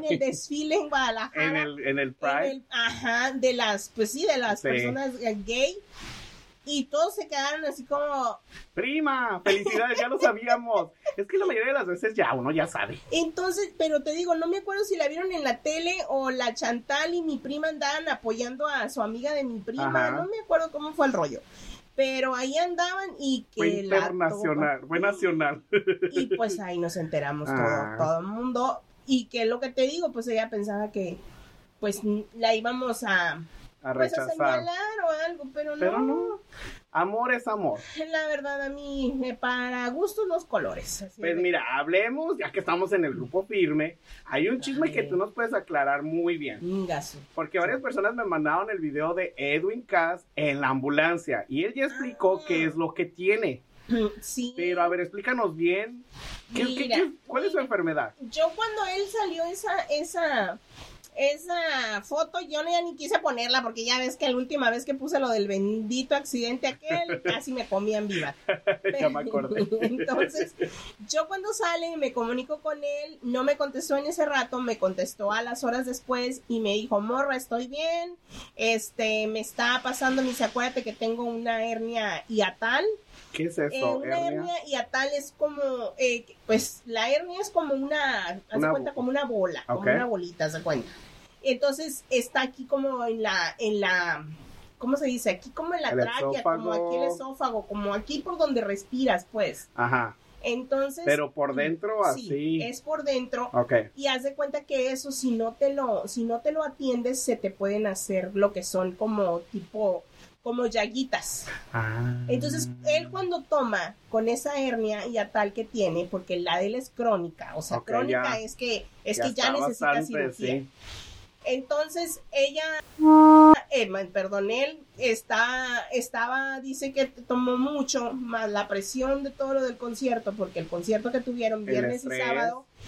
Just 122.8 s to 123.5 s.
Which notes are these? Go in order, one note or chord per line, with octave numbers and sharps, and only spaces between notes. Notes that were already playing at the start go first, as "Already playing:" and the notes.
D#4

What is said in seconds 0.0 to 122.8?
en el desfile en Guadalajara. En el, en el en Pride. el- ajá, de las, pues sí, de las Sí. personas eh, gay. Y todos se quedaron así como, Prima, felicidades, ya lo sabíamos. Es que la mayoría de las veces ya uno ya sabe. Entonces, pero te digo, no me acuerdo si la vieron en la tele o la Chantal y mi prima andaban apoyando a su amiga de mi prima. Ajá. No me acuerdo cómo fue el rollo. Pero ahí andaban y que Fue la internacional, topa- fue nacional. Y pues ahí nos enteramos Ah. todo, todo el mundo. Y que lo que te digo, pues ella pensaba que pues la íbamos a, A pues, a rechazar. señalar o algo, pero, Pero no. no. Amor es amor. La verdad, a mí, me para gustos los colores. Pues de- mira, hablemos, ya que estamos en el grupo firme. Hay un chisme que tú nos puedes aclarar muy bien. Ingazo. Porque varias personas me mandaron el video de Edwin Cass en la ambulancia. Y él ya explicó Ah. qué es lo que tiene. Sí. Pero a ver, explícanos bien. ¿Qué- qué- Mira, qué- ¿Cuál es su enfermedad? yo cuando él salió esa, esa, esa foto, yo no ya ni quise ponerla porque ya ves que la última vez que puse lo del bendito accidente aquel, casi me comían viva. ya me acordé. Entonces, yo cuando sale me comunico con él, no me contestó en ese rato, me contestó a las horas después y me dijo, morra, estoy bien, este, me está pasando, me dice, acuérdate que tengo una hernia hiatal, ¿Qué es eh, eso? una hernia? hernia hiatal es como, eh, pues la hernia es como una, haz de Una cuenta, bo- como una bola, como una bolita, haz de cuenta. Entonces está aquí como en la, en la, ¿cómo se dice? Aquí como en la El tráquea, como aquí el esófago, como aquí por donde respiras, pues. Ajá. Entonces. Pero por dentro sí, así. es por dentro. Ok. Y haz de cuenta que eso, si no te lo, si no te lo atiendes, se te pueden hacer lo que son como tipo, como llaguitas. Ah. Entonces, él cuando toma con esa hernia y a tal que tiene, porque la de él es crónica, o sea, crónica ya. es que es que ya necesita bastante, cirugía. sí. Entonces, ella,